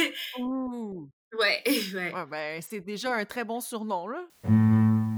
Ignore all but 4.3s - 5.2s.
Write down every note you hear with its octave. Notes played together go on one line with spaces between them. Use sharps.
A2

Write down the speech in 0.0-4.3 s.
Ouh. Ouais, ouais. ouais ben, c'est déjà un très bon surnom, là.